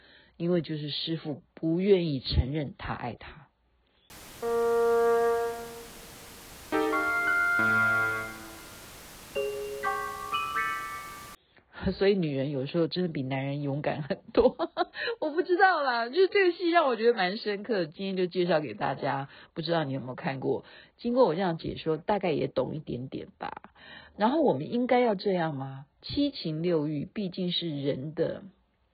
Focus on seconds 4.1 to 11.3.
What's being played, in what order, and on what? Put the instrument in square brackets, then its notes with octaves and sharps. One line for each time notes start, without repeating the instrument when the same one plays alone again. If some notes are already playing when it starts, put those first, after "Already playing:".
[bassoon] A#3
[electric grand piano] D#4 G4 A4
[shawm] F5 [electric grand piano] C#6
[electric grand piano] F#6
A2
[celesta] G#4 C#5 F7
G5 C#6 D6 G6 B6
D6 E6 D#7 F#7
D6 E6 G6 A6 B6 C#7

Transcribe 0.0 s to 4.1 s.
因为就是师傅不愿意承认他爱他，